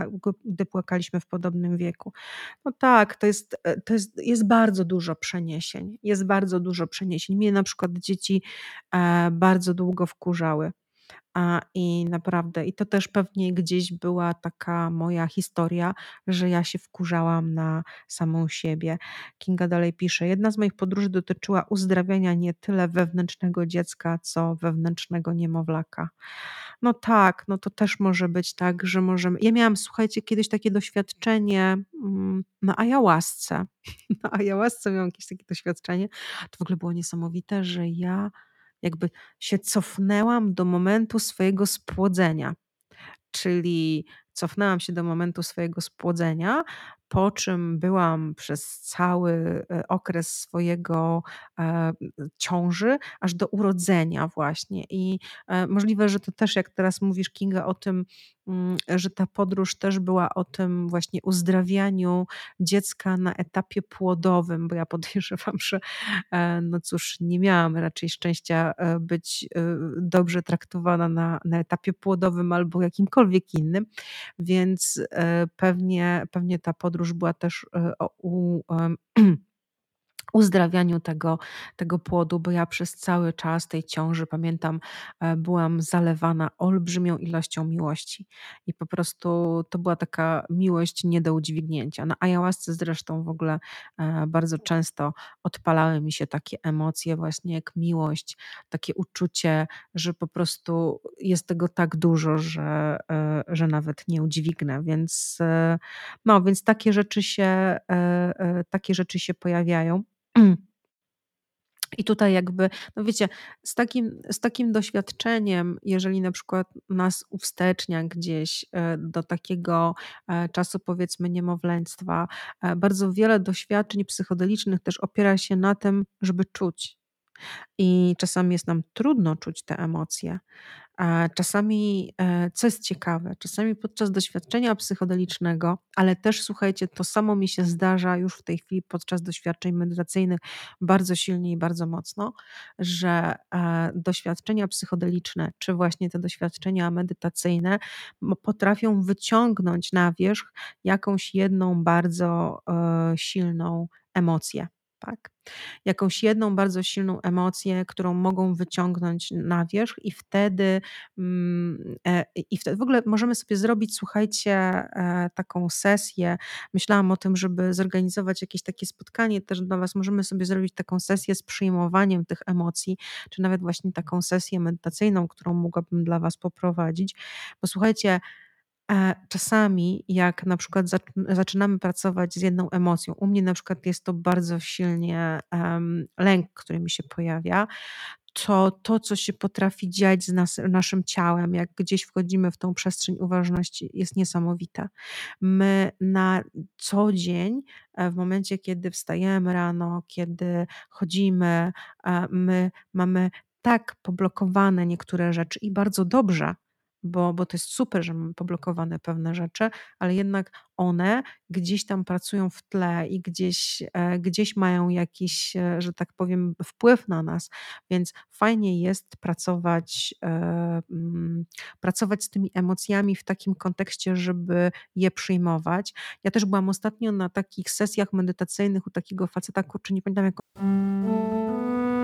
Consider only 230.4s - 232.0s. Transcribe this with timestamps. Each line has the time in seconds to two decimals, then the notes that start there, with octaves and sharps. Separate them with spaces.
230.57 G3
231.04 A3
231.51 B3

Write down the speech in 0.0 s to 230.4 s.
gdy, płakaliśmy w podobnym wieku. No tak, to jest, e, to jest, jest bardzo dużo przeniesień. Jest bardzo dużo przeniesień. Mnie na przykład dzieci bardzo długo wkurzały. I naprawdę i to też pewnie gdzieś była taka moja historia, że ja się wkurzałam na samą siebie. Kinga dalej pisze: „Jedna z moich podróży dotyczyła uzdrawiania nie tyle wewnętrznego dziecka, co wewnętrznego niemowlaka”. No tak, no to też może być tak, że możemy ja miałam, słuchajcie, kiedyś takie doświadczenie, mm, na ayahuasce. Na ayahuasce miałam jakieś takie doświadczenie. To w ogóle było niesamowite, że ja jakby się cofnęłam do momentu swojego spłodzenia. Czyli cofnęłam się do momentu swojego spłodzenia, po czym byłam przez cały e, okres swojego e, ciąży, aż do urodzenia właśnie. I e, możliwe, że to też, jak teraz mówisz, Kinga, o tym, mm, że ta podróż też była o tym właśnie uzdrawianiu dziecka na etapie płodowym, bo ja podejrzewam, że no cóż, nie miałam raczej szczęścia być dobrze traktowana na, na etapie płodowym albo jakimkolwiek innym, więc pewnie, pewnie ta podróż podróż była też e, u, uzdrawianiu tego, tego płodu, bo ja przez cały czas tej ciąży, pamiętam, e, byłam zalewana olbrzymią ilością miłości. I po prostu to była taka miłość nie do udźwignięcia. Na ayahuasce zresztą w ogóle e, bardzo często odpalały mi się takie emocje, właśnie jak miłość, takie uczucie, że po prostu jest tego tak dużo, że, e, że nawet nie udźwignę. Więc, no, więc takie rzeczy się, takie rzeczy się pojawiają. I tutaj jakby, no wiecie, z takim, z takim doświadczeniem, jeżeli na przykład nas uwstecznia gdzieś e, do takiego e, czasu, powiedzmy, niemowlęctwa, e, bardzo wiele doświadczeń psychodelicznych też opiera się na tym, żeby czuć. I czasami jest nam trudno czuć te emocje. Czasami, e, co jest ciekawe, czasami podczas doświadczenia psychodelicznego, ale też słuchajcie, to samo mi się zdarza już w tej chwili podczas doświadczeń medytacyjnych bardzo silnie i bardzo mocno, że e, doświadczenia psychodeliczne, czy właśnie te doświadczenia medytacyjne potrafią wyciągnąć na wierzch jakąś jedną bardzo e, silną emocję tak? Jakąś jedną bardzo silną emocję, którą mogą wyciągnąć na wierzch i wtedy mm, e, i wtedy w ogóle możemy sobie zrobić, słuchajcie, e, taką sesję. Myślałam o tym, żeby zorganizować jakieś takie spotkanie też dla was. Możemy sobie zrobić taką sesję z przyjmowaniem tych emocji, czy nawet właśnie taką sesję medytacyjną, którą mogłabym dla was poprowadzić. Bo słuchajcie, czasami, jak na przykład zaczynamy pracować z jedną emocją, u mnie na przykład jest to bardzo silnie lęk, który mi się pojawia, to, to co się potrafi dziać z nas, naszym ciałem, jak gdzieś wchodzimy w tą przestrzeń uważności, jest niesamowite. My na co dzień, e, w momencie, kiedy wstajemy rano, kiedy chodzimy, e, my mamy tak poblokowane niektóre rzeczy i bardzo dobrze, bo, bo to jest super, że mamy poblokowane pewne rzeczy, ale jednak one gdzieś tam pracują w tle i gdzieś, e, gdzieś mają jakiś, e, że tak powiem, wpływ na nas, więc fajnie jest pracować, e, mm, pracować z tymi emocjami w takim kontekście, żeby je przyjmować. Ja też byłam ostatnio na takich sesjach medytacyjnych u takiego faceta, kurczę, nie pamiętam jak